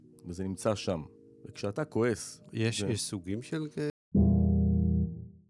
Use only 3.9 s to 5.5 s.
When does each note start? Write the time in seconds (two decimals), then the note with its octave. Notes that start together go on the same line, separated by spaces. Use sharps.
4.14 E2 A#2 E3 G3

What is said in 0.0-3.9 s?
וזה נמצא שם. וכשאתה כועס... יש, זה... יש סוגים של